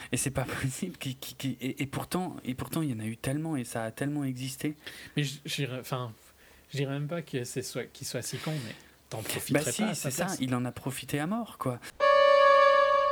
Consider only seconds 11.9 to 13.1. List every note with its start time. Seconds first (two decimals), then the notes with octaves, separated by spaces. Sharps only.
12.01 C#5 D5